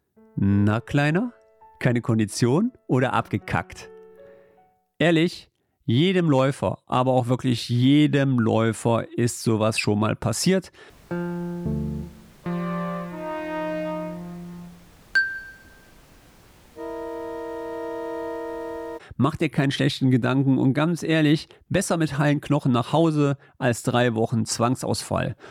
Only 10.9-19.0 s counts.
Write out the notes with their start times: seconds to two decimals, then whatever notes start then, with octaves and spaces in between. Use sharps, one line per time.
11.11 F3
11.65 D2 A3
12.46 F3 G4 C5 D5
13.13 D#4
15.15 G6
16.77 E4 A#4 D#5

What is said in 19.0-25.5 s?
Mach dir keinen schlechten Gedanken und ganz ehrlich, besser mit heilen Knochen nach Hause als drei Wochen Zwangsausfall.